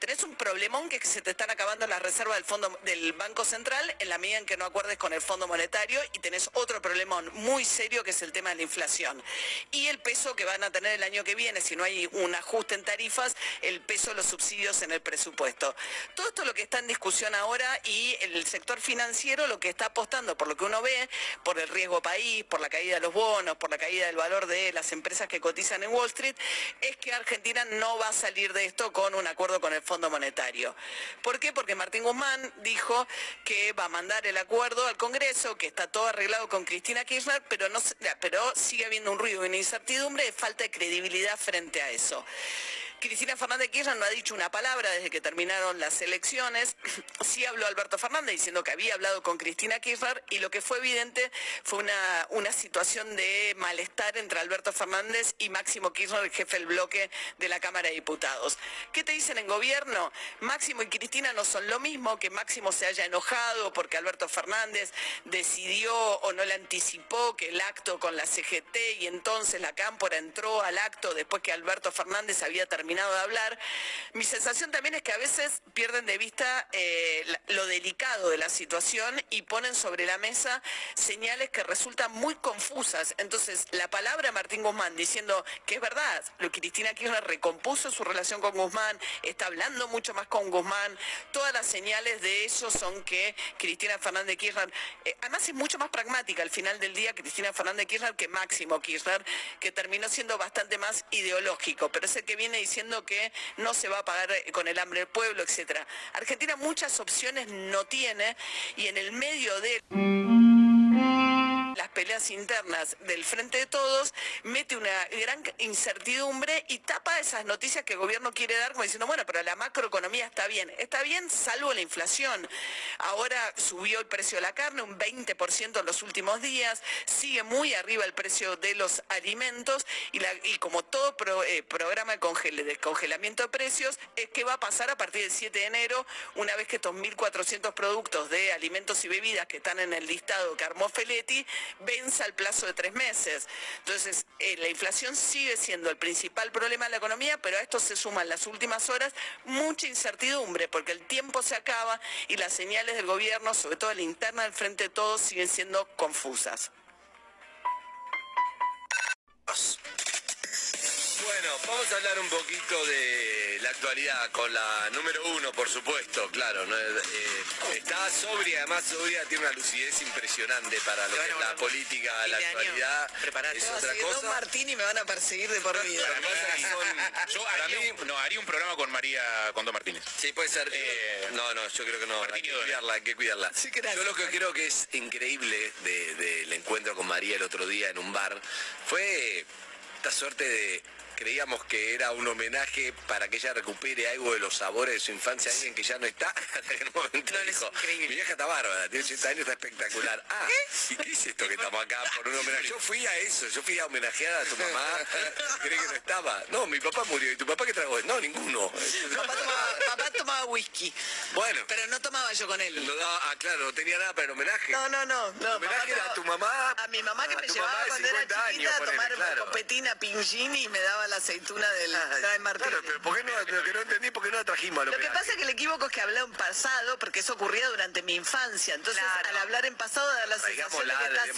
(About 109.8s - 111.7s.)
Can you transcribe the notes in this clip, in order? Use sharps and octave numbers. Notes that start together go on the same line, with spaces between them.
G3
A#3
C4